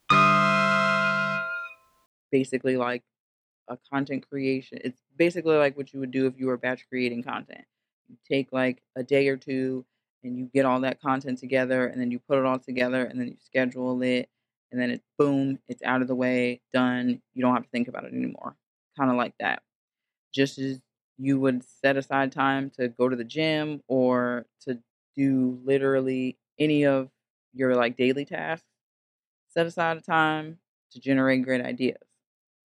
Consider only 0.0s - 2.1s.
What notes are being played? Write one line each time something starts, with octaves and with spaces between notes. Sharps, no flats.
D3 G3 C5 E5 D#6 F6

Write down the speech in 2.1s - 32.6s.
Basically, like a content creation. It's basically like what you would do if you were batch creating content. You take like a day or two and you get all that content together and then you put it all together and then you schedule it and then it's boom, it's out of the way, done. You don't have to think about it anymore. Kind of like that. Just as you would set aside time to go to the gym or to do literally any of your like daily tasks, set aside a time to generate great ideas.